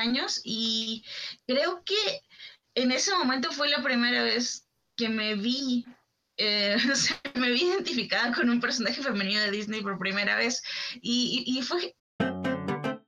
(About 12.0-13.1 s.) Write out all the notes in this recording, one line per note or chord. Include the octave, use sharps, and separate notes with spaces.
F#2 A3 C4
D3 A3 C4
D3 G3 B3
A3 C4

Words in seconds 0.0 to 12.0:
años, y creo que en ese momento fue la primera vez que me vi, eh, me vi identificada con un personaje femenino de Disney por primera vez. Y, y, y fue,